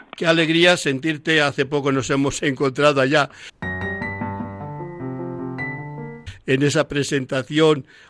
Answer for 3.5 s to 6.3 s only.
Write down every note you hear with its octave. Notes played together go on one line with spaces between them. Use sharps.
F#2 A#6
G3 A#6
G2 B6
G2
G2
D3
F3
C3
F3
C3
D3 B6
D3
A#3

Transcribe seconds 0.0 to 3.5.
Qué alegría sentirte. Hace poco nos hemos encontrado allá